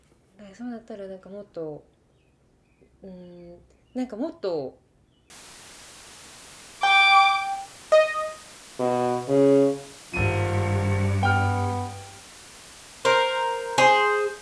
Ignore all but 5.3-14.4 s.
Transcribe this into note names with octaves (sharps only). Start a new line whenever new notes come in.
G5 D6
D#5
B2
C#3
G#1 G2 F4 D#7
B3 G5 F6
A#4 C5
G#4 C5